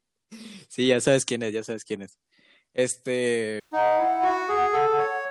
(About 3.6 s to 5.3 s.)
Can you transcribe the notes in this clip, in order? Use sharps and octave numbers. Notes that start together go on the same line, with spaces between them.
D#4 F#5
E4
F#4
G#4
A4
C#5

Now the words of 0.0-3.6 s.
Sí, ya sabes quién es, ya sabes quién es. Este.